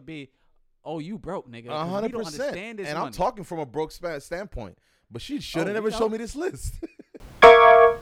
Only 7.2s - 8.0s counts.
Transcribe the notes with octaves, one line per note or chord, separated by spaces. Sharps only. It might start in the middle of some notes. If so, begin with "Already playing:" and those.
A#4 E5 F5 C#6 D6 G#6